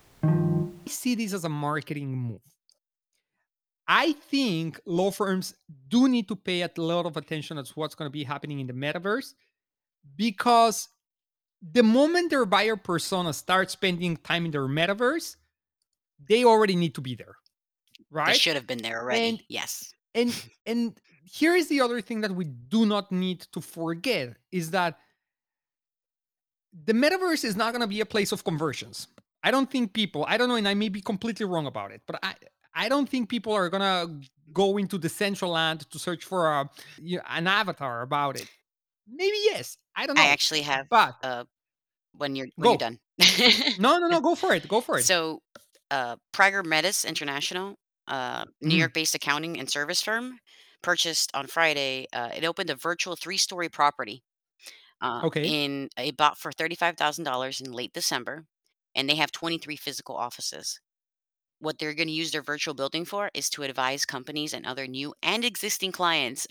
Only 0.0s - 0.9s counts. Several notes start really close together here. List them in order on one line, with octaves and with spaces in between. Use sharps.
D#3 F3 G2